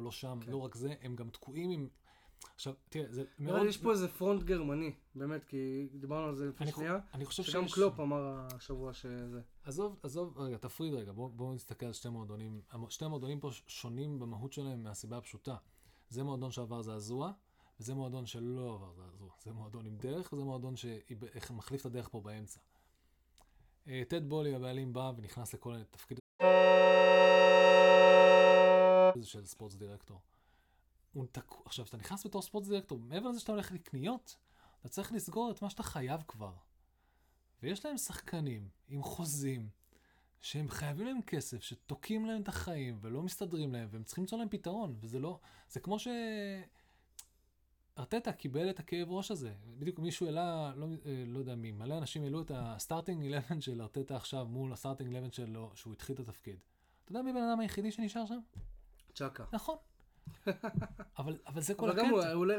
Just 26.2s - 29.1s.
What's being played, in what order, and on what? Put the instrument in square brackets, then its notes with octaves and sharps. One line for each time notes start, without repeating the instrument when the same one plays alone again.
[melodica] F#3 [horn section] A4 C5 A#5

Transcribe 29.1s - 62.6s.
הזה של ספורטס דירקטור. הוא תקוע, עכשיו, כשאתה נכנס בתור ספורטס דירקטור, מעבר לזה שאתה הולך לקניות, אתה צריך לסגור את מה שאתה חייב כבר. ויש להם שחקנים עם חוזים, שהם חייבים להם כסף, שתוקעים להם את החיים ולא מסתדרים להם, והם צריכים למצוא להם פתרון, וזה לא... זה כמו ש... ארטטה קיבל את הכאב ראש הזה. בדיוק מישהו העלה, לא, אה, לא יודע מי, מלא אנשים העלו את ה starting 11 של ארטטה עכשיו מול ה starting 11 שלו, שהוא התחיל את התפקיד. אתה יודע מי בן אדם היחידי שנשאר שם? צ'אקה. נכון. אבל, אבל זה כל אבל גם הוא הקטע. הוא לא